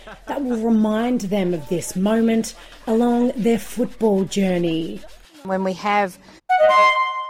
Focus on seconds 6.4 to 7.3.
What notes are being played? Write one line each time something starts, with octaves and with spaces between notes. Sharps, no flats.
F#5
D#5
C6